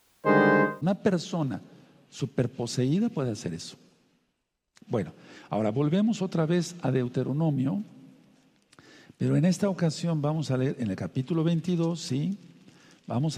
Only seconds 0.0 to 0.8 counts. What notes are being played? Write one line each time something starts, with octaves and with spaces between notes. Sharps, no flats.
D3 D#3 G3 G#3 C5